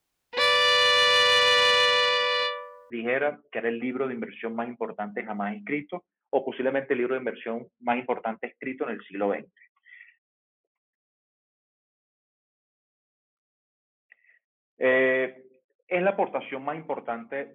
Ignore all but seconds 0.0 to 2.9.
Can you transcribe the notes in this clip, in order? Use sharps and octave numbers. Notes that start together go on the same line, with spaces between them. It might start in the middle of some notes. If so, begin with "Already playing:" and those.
B4 D5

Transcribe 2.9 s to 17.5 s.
dijera que era el libro de inversión más importante jamás escrito o posiblemente el libro de inversión más importante escrito en el siglo XX. Eh, es la aportación más importante